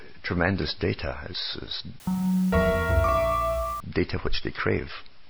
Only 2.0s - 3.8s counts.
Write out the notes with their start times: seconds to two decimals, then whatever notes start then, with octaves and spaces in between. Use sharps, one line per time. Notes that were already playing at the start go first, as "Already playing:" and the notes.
2.07 F#3
2.52 D1 E2 F3 A#4 E5 C#6
2.89 C2 F2
3.04 A#1 E5 C#6 D6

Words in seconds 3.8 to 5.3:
data which they crave,